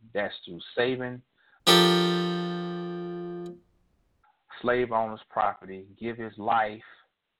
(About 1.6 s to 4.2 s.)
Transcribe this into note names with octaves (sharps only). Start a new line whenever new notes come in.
F3 D4 G4 A4 A#4